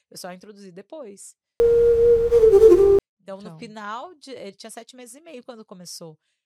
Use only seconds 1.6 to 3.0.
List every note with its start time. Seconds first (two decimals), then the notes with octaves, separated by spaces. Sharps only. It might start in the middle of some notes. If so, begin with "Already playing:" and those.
Already playing: A#4
2.31 A#4
2.40 A4
2.51 G4
2.60 A4
2.70 F4
2.77 G4